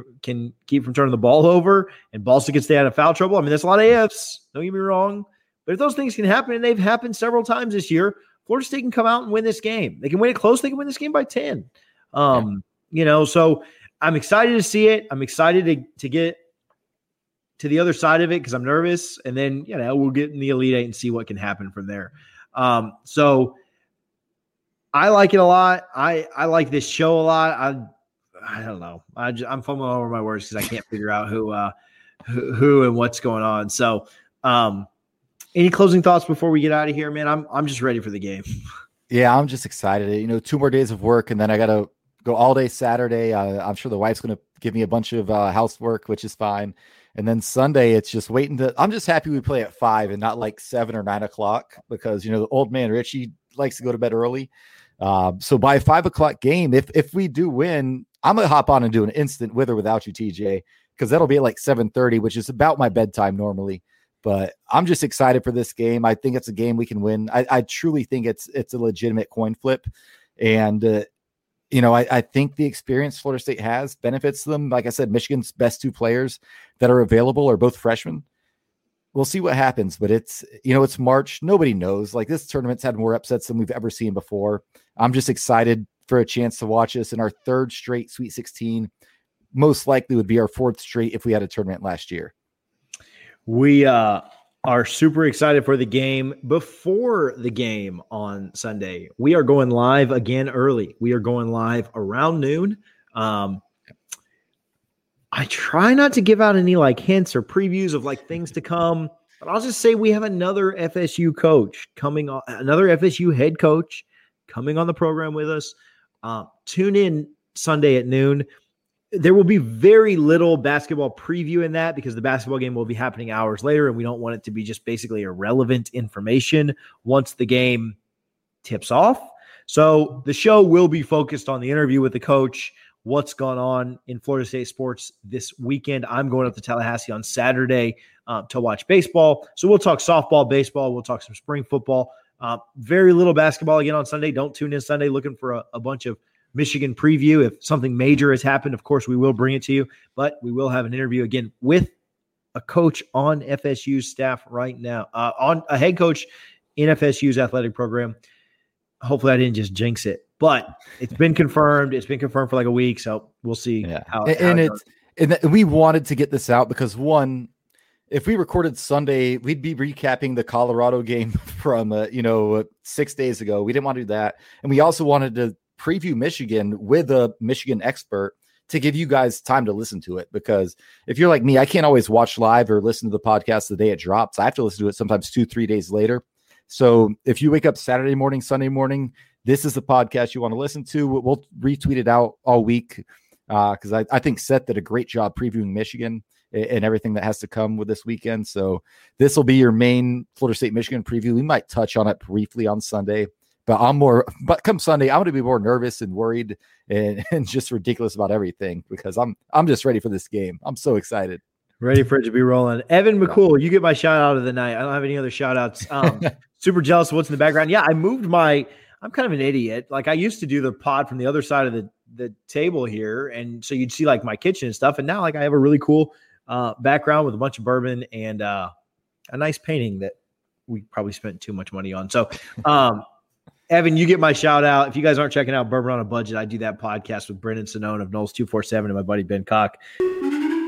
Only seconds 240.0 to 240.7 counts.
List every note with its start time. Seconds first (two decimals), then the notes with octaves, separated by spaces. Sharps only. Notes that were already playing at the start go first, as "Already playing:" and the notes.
Already playing: F#4
240.23 C#4
240.31 D4
240.40 D#4
240.49 E4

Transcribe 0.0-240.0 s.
can keep from turning the ball over, and Balsa can stay out of foul trouble. I mean, there's a lot of ifs. Don't get me wrong. But if those things can happen, and they've happened several times this year, Florida State can come out and win this game. They can win it close. They can win this game by 10. Um, yeah. You know, so I'm excited to see it. I'm excited to, to get to the other side of it because I'm nervous. And then, you know, we'll get in the Elite Eight and see what can happen from there. Um, so I like it a lot. I, I like this show a lot. I, I don't know. I just, I'm fumbling over my words because I can't figure out who, uh, who, who and what's going on. So, um, any closing thoughts before we get out of here, man? I'm I'm just ready for the game. Yeah, I'm just excited. You know, two more days of work, and then I got to go all day Saturday. Uh, I'm sure the wife's to give me a bunch of uh, housework, which is fine. And then Sunday, it's just waiting to. I'm just happy we play at five and not like seven or nine o'clock because you know the old man Richie likes to go to bed early. Uh, so by five o'clock game, if if we do win, I'm gonna hop on and do an instant with or without you, TJ, because that'll be at like seven thirty, which is about my bedtime normally. But I'm just excited for this game. I think it's a game we can win. I, I truly think it's it's a legitimate coin flip, and uh, you know I, I think the experience Florida State has benefits them. Like I said, Michigan's best two players that are available are both freshmen. We'll see what happens, but it's you know it's March. Nobody knows. Like this tournament's had more upsets than we've ever seen before. I'm just excited for a chance to watch this in our third straight Sweet 16. Most likely would be our fourth straight if we had a tournament last year. We uh, are super excited for the game. Before the game on Sunday, we are going live again early. We are going live around noon. Um, I try not to give out any like hints or previews of like things to come, but I'll just say we have another FSU coach coming on, another FSU head coach coming on the program with us. Uh, tune in Sunday at noon there will be very little basketball preview in that because the basketball game will be happening hours later and we don't want it to be just basically irrelevant information once the game tips off. So the show will be focused on the interview with the coach, what's gone on in Florida State sports this weekend. I'm going up to Tallahassee on Saturday uh, to watch baseball. So we'll talk softball, baseball, we'll talk some spring football. Uh, very little basketball again on Sunday. Don't tune in Sunday looking for a, a bunch of Michigan preview. If something major has happened, of course, we will bring it to you, but we will have an interview again with a coach on FSU's staff right now, uh, on a head coach in FSU's athletic program. Hopefully, I didn't just jinx it, but it's been confirmed. It's been confirmed for like a week, so we'll see. Yeah, how, and, how and it it's and, we wanted to get this out because one, if we recorded Sunday, we'd be recapping the Colorado game from uh, you know six days ago. We didn't want to do that, and we also wanted to preview Michigan with a Michigan expert to give you guys time to listen to it. Because if you're like me, I can't always watch live or listen to the podcast the day it drops. I have to listen to it sometimes two, three days later. So if you wake up Saturday morning, Sunday morning, this is the podcast you want to listen to. We'll retweet it out all week because uh, I, I think Seth did a great job previewing Michigan and everything that has to come with this weekend. So this will be your main Florida State Michigan preview. We might touch on it briefly on Sunday, but I'm more. But come Sunday, I'm going to be more nervous and worried and, and just ridiculous about everything because I'm I'm just ready for this game. I'm so excited. Ready for it to be rolling. Evan McCool, you get my shout out of the night. I don't have any other shout outs. Um, super jealous of what's in the background. Yeah, I moved my. I'm kind of an idiot. Like I used to do the pod from the other side of the the table here, and so you'd see like my kitchen and stuff. And now like I have a really cool uh, background with a bunch of bourbon and uh, a nice painting that we probably spent too much money on. So, um, Evan, you get my shout out. If you guys aren't checking out Bourbon on a Budget, I do that podcast with Brendan Sonnone of Noles 247 and my buddy Ben Cock.